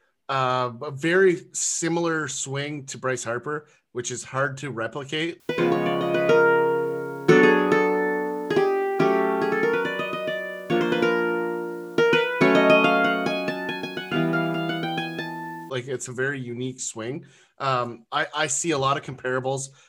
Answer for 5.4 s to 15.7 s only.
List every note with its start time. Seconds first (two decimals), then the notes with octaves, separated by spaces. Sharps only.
5.49 B4
5.58 C#3 F3 G#3 B3 C5
5.72 C#5
5.86 D5
6.01 D#5
6.14 B4
6.29 A#4
7.28 F#3 B3 D4 A4
7.43 G#4
7.72 A4
8.50 G#4
8.56 G4
8.99 F#3 A3 C#4 G4
9.41 G#4
9.52 A4
9.63 A#4
9.73 B4
9.85 D5
9.99 D#5
10.13 D#5
10.27 D5
10.70 F3 A#3 D4 C#5
10.81 C5
10.92 B4
11.02 A#4
11.98 A#4
12.13 B4
12.41 F#3 A3 C#4 C#5
12.55 D#5
12.70 D#5
12.84 F5
13.04 F#5
13.26 G#5
13.48 A5
13.69 G#5
13.83 G#5
13.97 F#5
14.11 E3 G3 B3 F5
14.33 F5
14.54 F5
14.69 F#5
14.83 G5
14.97 G#5
15.18 A5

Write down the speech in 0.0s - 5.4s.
uh, a very similar swing to Bryce Harper, which is hard to replicate.